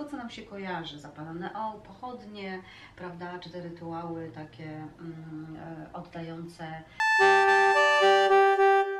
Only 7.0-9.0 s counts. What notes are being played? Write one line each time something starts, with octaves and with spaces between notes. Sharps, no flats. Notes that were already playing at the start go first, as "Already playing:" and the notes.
Already playing: A5
G4
A5
D5
G4
G4
G4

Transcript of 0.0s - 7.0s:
to, co nam się kojarzy, zapalone o, pochodnie, prawda, czy te rytuały takie mm, e, oddające,